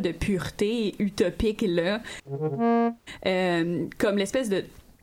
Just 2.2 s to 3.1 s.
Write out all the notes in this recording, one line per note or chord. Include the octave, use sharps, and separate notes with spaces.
C#3
D#3
C#3
A#3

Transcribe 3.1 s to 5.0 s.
euh, comme l'espèce de